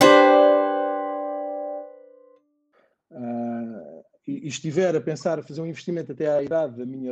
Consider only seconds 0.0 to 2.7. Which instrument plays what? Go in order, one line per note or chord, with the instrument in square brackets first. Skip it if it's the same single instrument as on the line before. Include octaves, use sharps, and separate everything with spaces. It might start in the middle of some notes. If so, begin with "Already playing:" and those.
[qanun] D4 G4 [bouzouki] B4 C5 [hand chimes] D5 G5